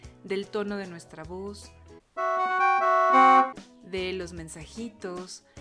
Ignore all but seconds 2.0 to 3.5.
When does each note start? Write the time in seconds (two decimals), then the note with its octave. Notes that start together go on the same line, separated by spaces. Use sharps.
2.17 F#4 E5
2.39 F#5
2.49 F#4
2.60 G5
2.81 F#4 E5
3.13 C4 F#5